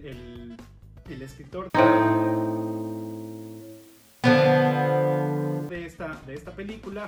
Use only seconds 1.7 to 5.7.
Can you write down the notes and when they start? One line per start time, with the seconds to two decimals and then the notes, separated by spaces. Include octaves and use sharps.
1.74 A2 C4 D#4
4.24 D3 F3 B3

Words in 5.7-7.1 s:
de esta, de esta película